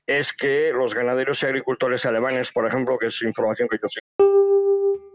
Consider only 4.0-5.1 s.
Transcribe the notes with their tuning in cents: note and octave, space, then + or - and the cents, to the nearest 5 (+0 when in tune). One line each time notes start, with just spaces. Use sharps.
G4 +20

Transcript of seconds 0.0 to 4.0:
es que los ganaderos y agricultores alemanes, por ejemplo, que es información que yo sí